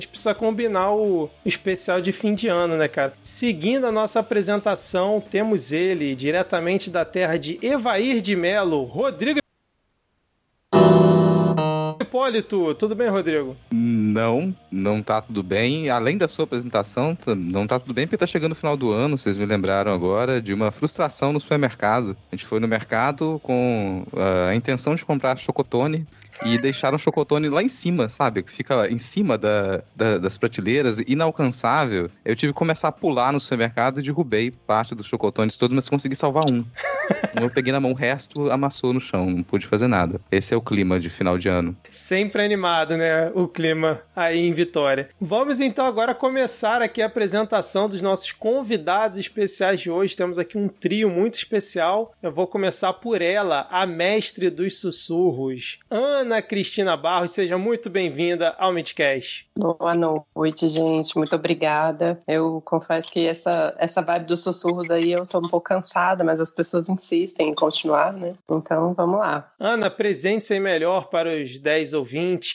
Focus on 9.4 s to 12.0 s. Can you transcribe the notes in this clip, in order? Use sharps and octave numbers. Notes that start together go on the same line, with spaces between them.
G2 A#2 E3 F#3
D#3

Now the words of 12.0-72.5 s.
Hipólito. Tudo bem, Rodrigo? Não, não tá tudo bem. Além da sua apresentação, não tá tudo bem porque tá chegando o final do ano. Vocês me lembraram agora de uma frustração no supermercado. A gente foi no mercado com uh, a intenção de comprar chocotone e deixaram o chocotone lá em cima, sabe? Que fica em cima da, da, das prateleiras, inalcançável. Eu tive que começar a pular no supermercado e derrubei parte dos chocotones todos, mas consegui salvar um. eu peguei na mão o resto, amassou no chão, não pude fazer nada. Esse é o clima de final de ano. Sempre animado, né? O clima aí em Vitória. Vamos então agora começar aqui a apresentação dos nossos convidados especiais de hoje. Temos aqui um trio muito especial. Eu vou começar por ela, a mestre dos sussurros, Ana Cristina Barros. Seja muito bem-vinda ao Midcast. Boa noite, gente. Muito obrigada. Eu confesso que essa, essa vibe dos sussurros aí eu tô um pouco cansada, mas as pessoas insistem em continuar, né? Então vamos lá. Ana, presente-se aí melhor para os 10 ouvintes,